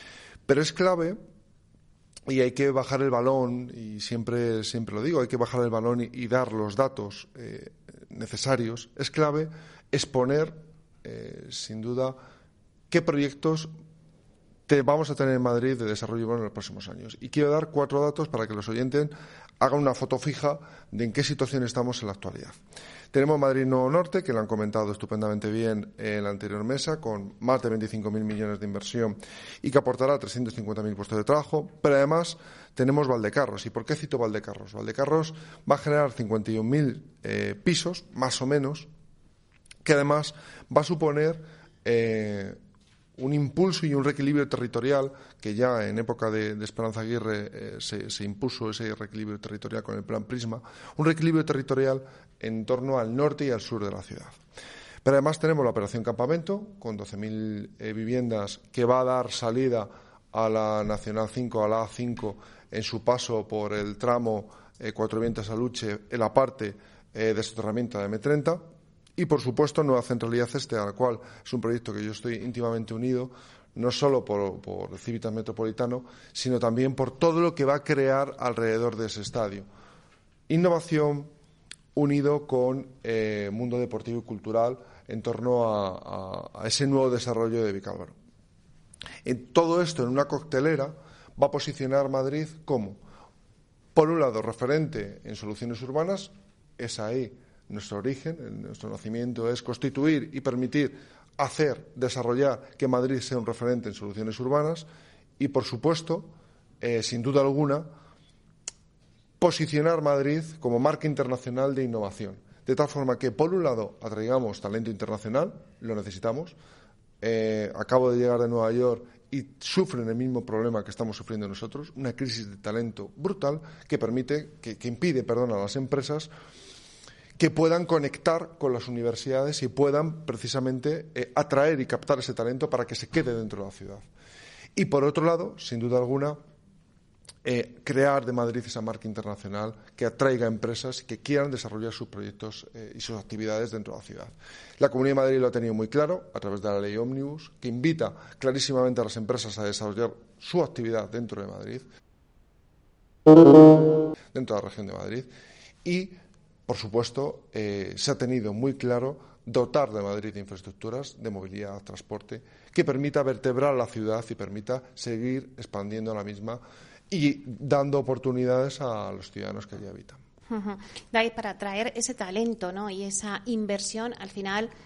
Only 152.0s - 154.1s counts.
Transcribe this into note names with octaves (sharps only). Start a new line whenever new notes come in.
D#3
E3
C#3
D#3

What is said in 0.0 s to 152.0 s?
Pero es clave y hay que bajar el balón, y siempre, siempre lo digo, hay que bajar el balón y dar los datos necesarios. Es clave exponer eh, sin duda, qué proyectos te vamos a tener en Madrid de desarrollo en los próximos años. Y quiero dar cuatro datos para que los oyentes hagan una foto fija de en qué situación estamos en la actualidad. Tenemos Madrid Nuevo Norte, que lo han comentado estupendamente bien en la anterior mesa, con más de 25.000 millones de inversión y que aportará 350.000 puestos de trabajo. Pero además tenemos Valdecarros. ¿Y por qué cito Valdecarros? Valdecarros va a generar 51.000 eh, pisos, más o menos, que además va a suponer eh, un impulso y un reequilibrio territorial que ya en época de, Esperanza Aguirre eh, se, impuso ese reequilibrio territorial con el plan Prisma, un reequilibrio territorial en torno al norte y al sur de la ciudad. Pero además tenemos la operación Campamento, con 12.000 eh, viviendas, que va a dar salida a la Nacional 5, a la A5, en su paso por el tramo eh, Cuatro Vientos a Luche, en la parte de soterramiento de M30 y, por supuesto, Nueva Centralidad Este, a la cual es un proyecto que yo estoy íntimamente unido, no solo por, por Civitas Metropolitano, sino también por todo lo que va a crear alrededor de ese estadio. Innovación unido con eh, mundo deportivo y cultural en torno a, ese nuevo desarrollo de Vicálvaro. En todo esto, en una coctelera, va a posicionar Madrid como, por un lado, referente en soluciones urbanas, es ahí nuestro origen, nuestro nacimiento es constituir y permitir hacer, desarrollar que Madrid sea un referente en soluciones urbanas y, por supuesto, eh, sin duda alguna, posicionar Madrid como marca internacional de innovación. De tal forma que, por un lado, atraigamos talento internacional, lo necesitamos. Eh, acabo de llegar de Nueva York y sufren el mismo problema que estamos sufriendo nosotros, una crisis de talento brutal que permite, que, que impide, perdón, a las empresas que puedan conectar con las universidades y puedan precisamente eh, atraer y captar ese talento para que se quede dentro de la ciudad. Y por otro lado, sin duda alguna, eh, crear de Madrid esa marca internacional que atraiga empresas que quieran desarrollar sus proyectos eh, y sus actividades dentro de la ciudad. La Comunidad de Madrid lo ha tenido muy claro a través de la ley Omnibus, que invita clarísimamente a las empresas a desarrollar su actividad dentro de Madrid,